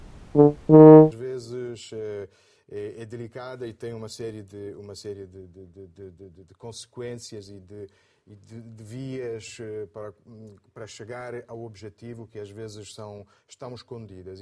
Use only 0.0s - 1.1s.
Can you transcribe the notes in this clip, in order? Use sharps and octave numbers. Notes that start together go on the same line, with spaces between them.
D3
D#3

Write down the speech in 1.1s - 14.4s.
vezes é, é, é delicada e tem uma série de, uma série de, de, de, de consequências e de, e de, de vias eh, para, para chegar ao objetivo que às vezes são, estão escondidas.